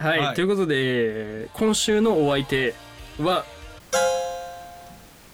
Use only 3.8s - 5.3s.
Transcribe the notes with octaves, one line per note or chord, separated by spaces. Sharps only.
C5 F5 G#5 B5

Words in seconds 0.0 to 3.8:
はい、ということで、今週のお相手は、